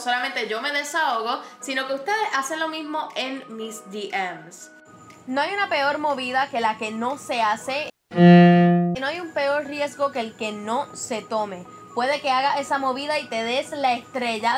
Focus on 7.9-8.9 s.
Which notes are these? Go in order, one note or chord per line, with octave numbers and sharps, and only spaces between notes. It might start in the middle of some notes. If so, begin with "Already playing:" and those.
F3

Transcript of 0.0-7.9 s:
solamente yo me desahogo, sino que ustedes hacen lo mismo en mis DMs. No hay una peor movida que la que no se hace